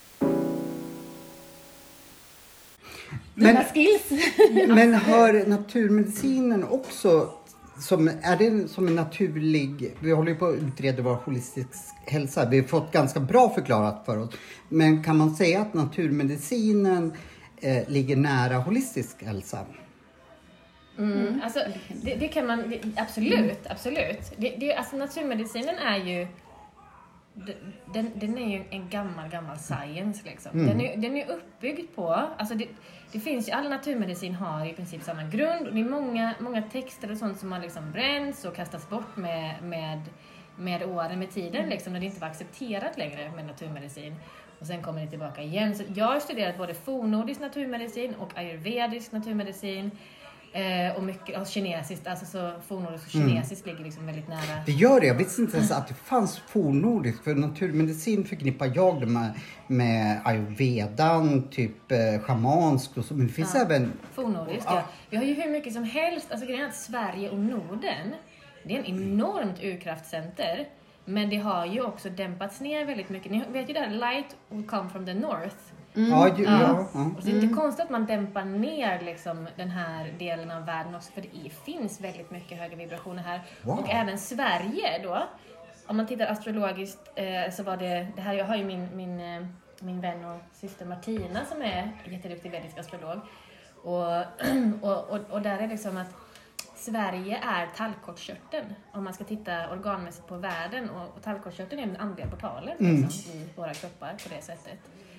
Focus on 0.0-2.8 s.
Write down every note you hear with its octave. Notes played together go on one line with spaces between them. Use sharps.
C#3 E3 G3 B3 C#4